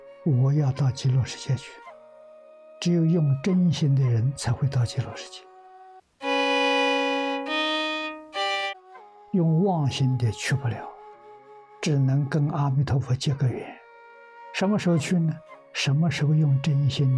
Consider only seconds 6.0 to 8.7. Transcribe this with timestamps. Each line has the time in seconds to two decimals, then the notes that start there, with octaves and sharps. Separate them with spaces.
6.23 C#4 B4
7.47 D#4
8.35 G4 D5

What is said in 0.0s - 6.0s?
我要到极乐世界去，只有用真心的人才会到极乐世界，